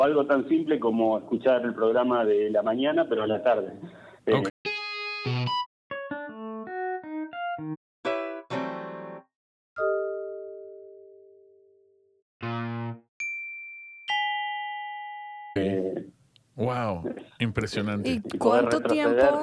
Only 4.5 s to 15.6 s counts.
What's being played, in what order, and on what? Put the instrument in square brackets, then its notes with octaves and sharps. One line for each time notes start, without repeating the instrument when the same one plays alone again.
[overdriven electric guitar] G#4
B2
B5
[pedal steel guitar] C#5
D4
A3
F#4
D#4
F5
D#3
[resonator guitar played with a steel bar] E4 G4 B4 C#5 E5
E3 F#3 G3 A3 C4
[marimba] G4 A4 D#5 D#6 F6
[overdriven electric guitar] A#2
[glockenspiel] D7
G#5 B6 F7 G7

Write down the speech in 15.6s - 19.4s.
Eh, Wow, impresionante. ¿Y cuánto tiempo,